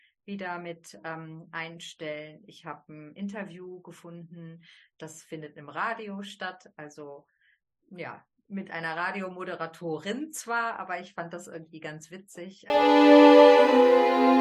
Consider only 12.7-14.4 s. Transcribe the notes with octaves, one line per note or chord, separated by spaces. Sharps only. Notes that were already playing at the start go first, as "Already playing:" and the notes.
Already playing: D4 G#4
B4
C4 F4 G#4